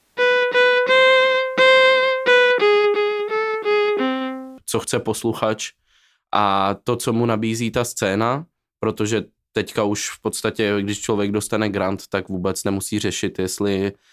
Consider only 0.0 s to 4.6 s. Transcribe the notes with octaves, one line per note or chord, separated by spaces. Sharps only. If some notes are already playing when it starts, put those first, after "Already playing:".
B4
B4
C5
C5
B4
G#4
G#4
A4
G#4
C4